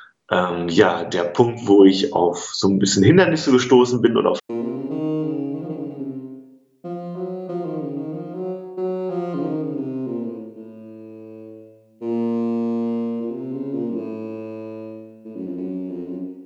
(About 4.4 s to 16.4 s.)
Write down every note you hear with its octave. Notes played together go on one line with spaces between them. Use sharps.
A#2
C3
C#3
D#3
C#3
D#3
F3
D#3
C#3
C#3
C3
F3
F#3
F3
D#3
C#3
D#3
F3
F#3
F#3
F3
C#3
D#3
C#3
C3
A#2
A2
A2
A#2
A#2
C3
C#3
A#2
F#2
A2
A2
F#2
F2
F#2
F2
F#2